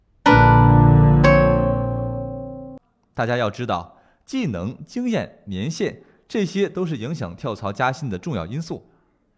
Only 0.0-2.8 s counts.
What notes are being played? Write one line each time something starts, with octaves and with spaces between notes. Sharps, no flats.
A#1 A#2 D3 D4 A#4 B4
C4 C#5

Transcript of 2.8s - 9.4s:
大家要知道，技能、经验、年限，这些都是影响跳槽加薪的重要因素。